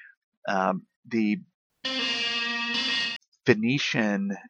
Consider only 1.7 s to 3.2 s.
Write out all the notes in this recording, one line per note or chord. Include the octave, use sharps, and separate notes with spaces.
C4
A#3
C4
A#3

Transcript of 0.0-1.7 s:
um, the